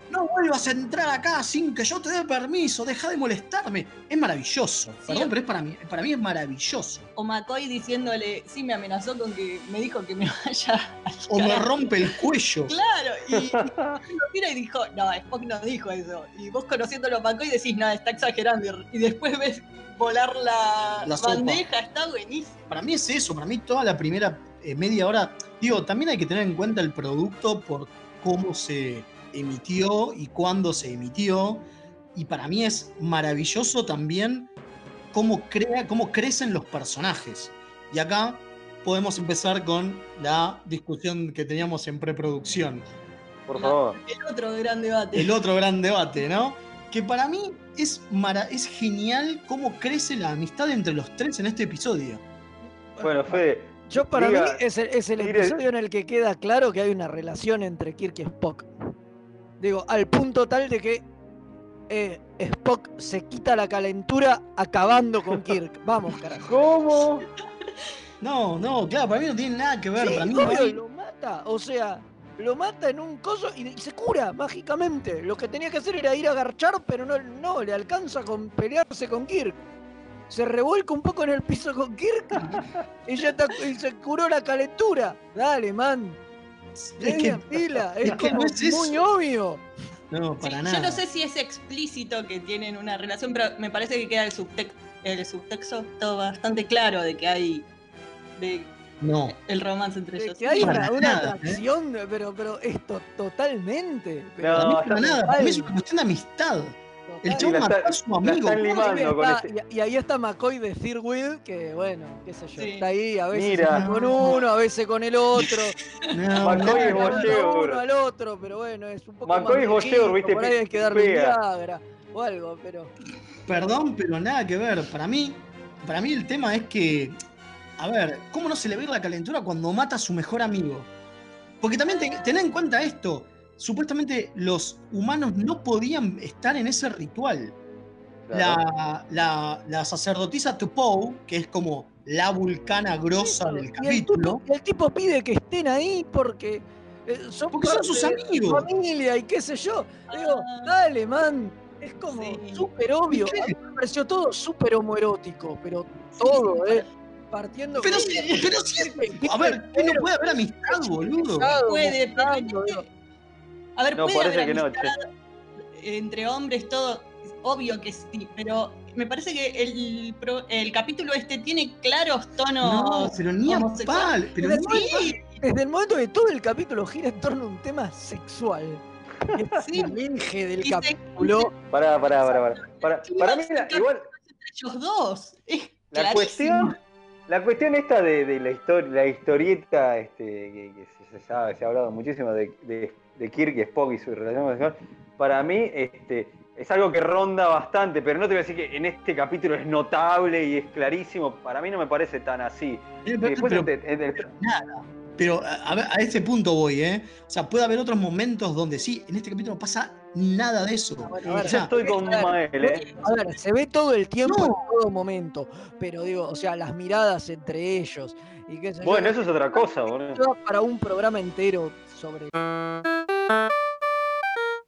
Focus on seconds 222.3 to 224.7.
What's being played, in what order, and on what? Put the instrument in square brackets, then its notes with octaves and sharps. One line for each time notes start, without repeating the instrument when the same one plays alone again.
[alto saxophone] E3
E4
G4
A3
D5
D5
G5
A#4